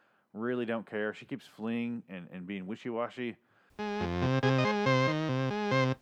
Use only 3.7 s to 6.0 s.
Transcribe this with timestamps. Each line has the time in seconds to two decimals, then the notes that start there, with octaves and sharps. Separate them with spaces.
3.79 G#3
4.00 F2
4.22 C3
4.43 C3 G#4
4.58 D#5
4.64 G#3 C5
4.86 C3 C5
5.07 D#3
5.29 C3
5.50 G#3
5.71 C3 C5